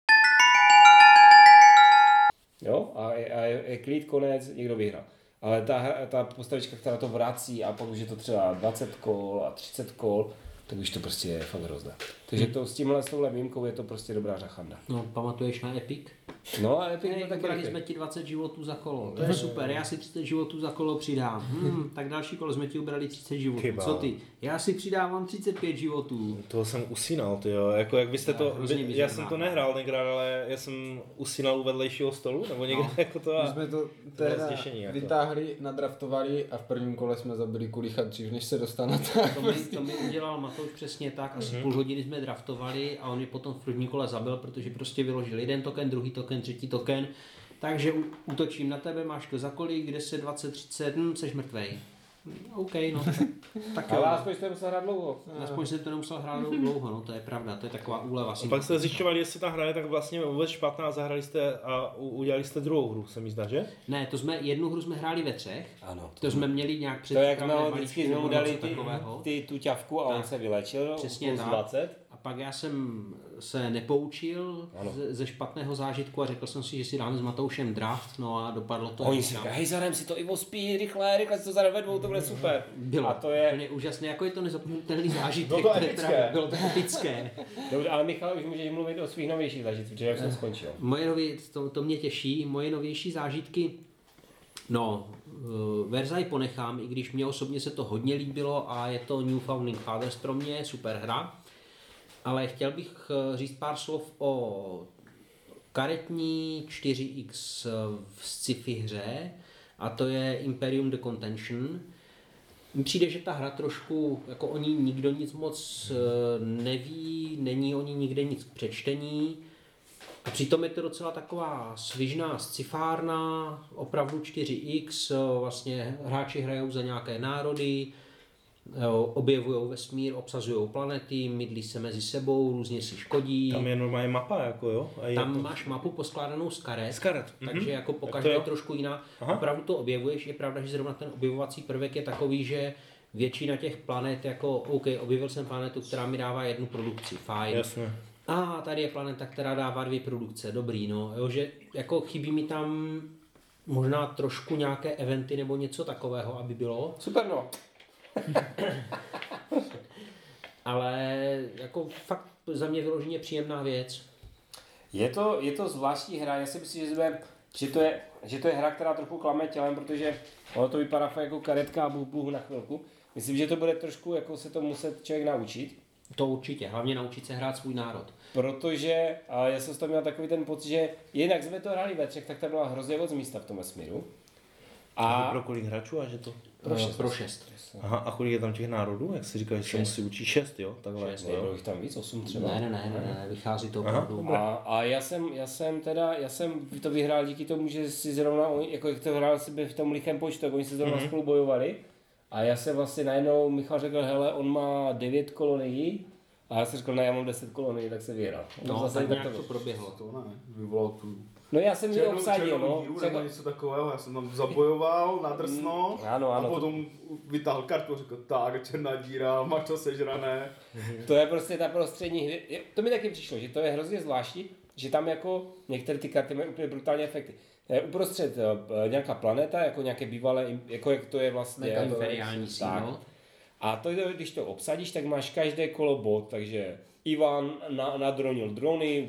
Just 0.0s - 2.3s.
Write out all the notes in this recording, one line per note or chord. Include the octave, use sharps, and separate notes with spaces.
A5 A6
F#6 B6
B5 C#7
G#5 D7
G#5 F7
F6 D7
A5 A6
G#5 G#6
G#5 A6
G#5 B6
G#5 C#7
F6
A5
F6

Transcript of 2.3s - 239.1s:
Jo? A, je- a je, je klid, konec, někdo vyhrál. Ale ta, ta postavička, která to vrací a pak už je to třeba 20 kol a 30 kol, tak už to prostě je fakt hrozné. Takže to s tímhle, s touhle výjimkou je to prostě dobrá řachanda. No, pamatuješ na Epic? No a Epic Hej, byl taky jsme ti 20 životů za kolo. To je super, já si 30 životů za kolo přidám. Hmm, tak další kolo jsme ti ubrali 30 životů. Chyba. Co ty? Já si přidávám 35 životů. Toho jsem usínal, ty jo. Jako jak vy jste to, mi já jsem to nehrál tenkrát, ale já jsem usínal u vedlejšího stolu, nebo někde no. jako to. My A... jsme to To zděšení, jako. vytáhli, nadraftovali a v prvním kole jsme zabili kulicha dřív, než se dostal na to. To mi, to mi udělal Matouš přesně tak, asi půl hodiny jsme draftovali a on mi potom v první kole zabil, protože prostě vyložil jeden token, druhý token, třetí token. Takže útočím na tebe, máš to za kolik, kde se 20, 30, hm, seš mrtvej. OK, no. tak jo. Ale aspoň jste musel hrát dlouho. Aspoň jsem to nemusel hrát dlouho, no to je pravda, to je taková úleva. A pak jste zjišťovali, jestli ta hra je tak vlastně vůbec špatná a zahrali jste a udělali jste druhou hru, se mi zdá, že? Ne, to jsme, jednu hru jsme hráli ve třech, Ano. to jsme měli nějak před To jak jsme ho vždycky jsme mu dali ty, takového. ty, tu ťavku a on Tak. se vylečil Přesně plus tak. 20. Pak já jsem se nepoučil Ano. ze, ze špatného zážitku a řekl jsem si, že si dáme s Matoušem draft, no a dopadlo to. Oni jak si říkají, hej, zahrajeme si to Ivo Speed, rychle, rychle si to zahrajeme ve dvou, to bude super. Bylo A to je, úplně úžasné, jako je to nezapomenutelný zážitek. Bylo to epické. Bylo to epické. dobře, ale Michal už můžeš mluvit o svých novějších zážitkách, protože už jsem skončil. Moje nově, to, to mě těší, moje novější zážitky, no, uh, Versailles ponechám, i když mě osobně se to hodně líbilo a je to Newfoundland Fathers pro mě, super hra. Ale chtěl bych eh, říct pár slov o karetní 4X v sci-fi hře a to je Imperium the Contention. Mně přijde, že ta hra trošku, jako o ní nikdo nic moc eh, neví, není o ní nikde nic k přečtení. A přitom je to docela taková svižná scifárna, opravdu 4X, eh, vlastně hráči hrajou za nějaké národy, objevují vesmír, obsazují planety, mydlí se mezi sebou, různě si škodí. Tam je normálně mapa, jako jo. A je Tam to... máš mapu poskládanou z karet, Z karet, takže mhm. jako po každé je trošku jiná. Aha. Opravdu to objevuješ, je pravda, že zrovna ten objevovací prvek je takový, že většina těch planet, jako OK, objevil jsem planetu, která mi dává jednu produkci, fajn. Jasně. A tady je planeta, která dává dvě produkce, dobrý, no, jo, že jako chybí mi tam možná trošku nějaké eventy nebo něco takového, aby bylo, Super no. ale jako fakt za mě vyloženě příjemná věc. Je to, je to zvláštní hra, já si myslím, že, jsme, že, to je, že to je hra, která trochu klame tělem, protože ono to vypadá fakt jako karetka a bůh, bůh na chvilku. Myslím, že to bude trošku jako se to muset člověk naučit, To určitě, hlavně naučit se hrát svůj národ. protože a já jsem z toho měl takový ten pocit, že jinak jsme to hráli ve třech, tak tam byla hrozně moc místa v tom vesmíru. A A pro kolik hráčů a že to? Pro šest. Pro šest. Aha, a kolik je tam těch národů? Jak jsi říkal, že se musí učit šest, jo? Takhle. Šest, jo. nebylo jich tam víc, osm třeba. Ne, ne, ne, ne, ne, vychází to opravdu. A, a já jsem, já jsem teda, já jsem to vyhrál díky tomu, že si zrovna, oni- jako jak to hrál si v tom lichém počtu, tak oni se zrovna Mhm. spolu bojovali. A já jsem vlastně najednou, Michal řekl, hele, on má devět kolonií, a já jsem řekl, ne, já mám 10 kolonií, tak se vyhrál. No, Zase tak tak nějak to to proběhlo. To ne, vyvolal tu No já jsem ji černou, obsadil, černou no. nebo něco takového, já jsem tam zabojoval na drsno Mm, ano, ano, a potom vytáhl kartu a řekl, tak, černá díra, máš to sežrané. to je prostě ta prostřední hry. To mi taky přišlo, že to je hrozně zvláštní, že tam jako některé ty karty mají úplně brutální efekty. Je uprostřed eh, nějaká planeta, jako nějaké bývalé, jako jak to je vlastně. To- imperiální tak. síl, no. A to, když to obsadíš, tak máš každé kolo bod, takže Ivan na, nadronil drony,